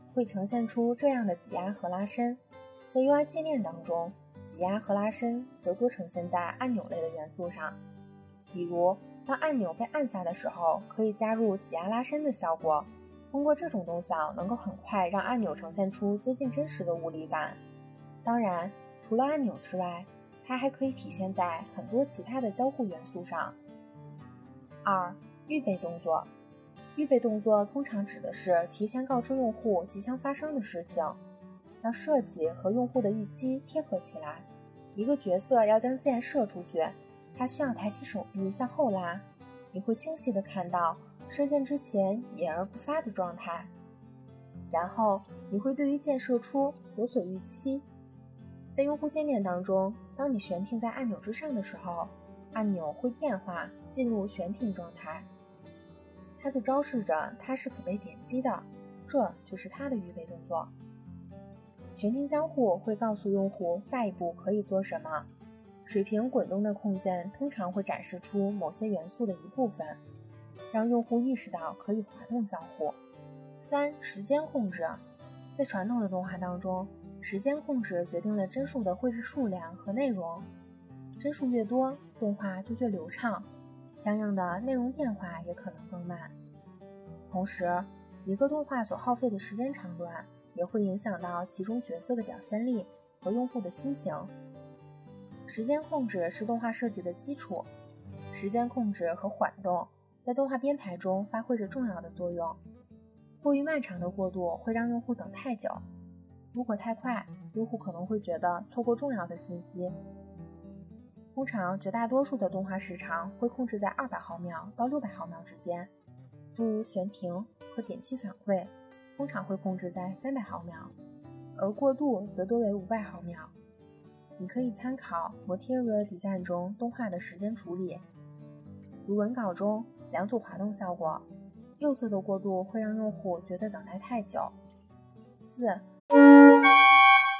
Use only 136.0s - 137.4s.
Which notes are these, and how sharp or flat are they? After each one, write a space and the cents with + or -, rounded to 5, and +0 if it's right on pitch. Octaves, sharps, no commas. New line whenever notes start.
C#4 +40 A#4 +20
G5 +0 C#6 +0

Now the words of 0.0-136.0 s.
会呈现出这样的挤压和拉伸，在 UI 界面当中，挤压和拉伸则多呈现在按钮类的元素上。比如，当按钮被按下的时候，可以加入挤压拉伸的效果。通过这种动效，能够很快让按钮呈现出接近真实的物理感。当然，除了按钮之外，它还可以体现在很多其他的交互元素上。二、预备动作。预备动作通常指的是提前告知用户即将发生的事情，让设计和用户的预期贴合起来。一个角色要将箭射出去，他需要抬起手臂向后拉，你会清晰地看到射箭之前掩而不发的状态。然后你会对于箭射出有所预期。在用户界面当中，当你悬停在按钮之上的时候，按钮会变化进入悬停状态。它就昭示着它是可被点击的，这就是它的预备动作。悬停交互会告诉用户下一步可以做什么。水平滚动的控件通常会展示出某些元素的一部分，让用户意识到可以滑动交互。三、时间控制，在传统的动画当中，时间控制决定了帧数的绘制数量和内容，帧数越多，动画就越流畅。相应的内容变化也可能更慢，同时，一个动画所耗费的时间长短也会影响到其中角色的表现力和用户的心情。时间控制是动画设计的基础，时间控制和缓动在动画编排中发挥着重要的作用。过于漫长的过渡会让用户等太久，如果太快，用户可能会觉得错过重要的信息。通常，绝大多数的动画时长会控制在二百毫秒到六百毫秒之间，诸如悬停和点击反馈，通常会控制在三百毫秒，而过渡则多为五百毫秒。你可以参考 Material Design 中动画的时间处理，如文稿中两组滑动效果，右侧的过渡会让用户觉得等待太久。四、